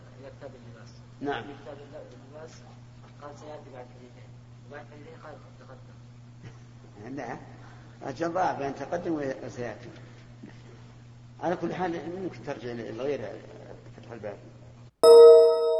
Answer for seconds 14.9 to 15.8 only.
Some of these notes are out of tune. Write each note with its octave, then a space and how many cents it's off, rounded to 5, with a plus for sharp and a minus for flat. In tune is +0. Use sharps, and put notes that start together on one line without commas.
A#4 +0 E5 -45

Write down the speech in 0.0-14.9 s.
إلى كتاب اللباس. نعم. في كتاب اللباس قال سيأتي بعد حديثين وبعد حديثين قال قد تقدم. لا أجل ضاع بين تقدم وسيأتي. على كل حال ممكن ترجع لغير فتح الباب.